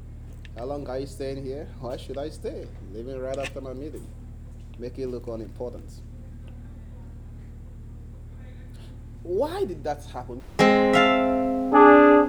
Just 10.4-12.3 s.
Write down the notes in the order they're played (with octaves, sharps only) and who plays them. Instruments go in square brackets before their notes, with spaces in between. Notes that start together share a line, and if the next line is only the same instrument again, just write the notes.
[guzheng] G#3 C4
E5 F5 A5
[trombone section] D4 G#4